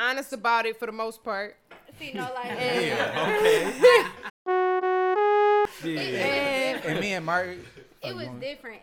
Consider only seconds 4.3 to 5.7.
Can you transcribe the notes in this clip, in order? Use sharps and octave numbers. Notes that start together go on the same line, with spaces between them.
F#4
F#4
G#4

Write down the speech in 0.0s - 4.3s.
honest about it for the most part, see, no, like. Yeah.